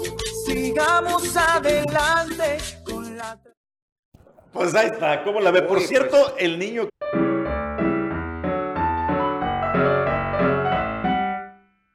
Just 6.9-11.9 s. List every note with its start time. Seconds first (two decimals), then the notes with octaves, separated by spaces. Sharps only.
7.01 D5
7.13 C#3 E3 G3
7.24 C#5
7.45 D2 D5
7.78 C#3 E3 G3 E5
8.11 E2
8.43 D3 F#3
8.75 E2 A5
8.98 A5
9.08 D3 F#3
9.19 B5
9.41 F#1 F#5
9.62 E5
9.74 F#2 C#3 F#3
9.84 D5
10.06 F#1 E5
10.33 D5
10.39 F#2 C#3 F#3 E5
10.65 F#5
10.72 A1 E5
11.04 G3 F#5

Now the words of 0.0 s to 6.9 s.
Sigamos adelante con la... Pues ahí está, ¿cómo la ve? Por cierto, pues. el niño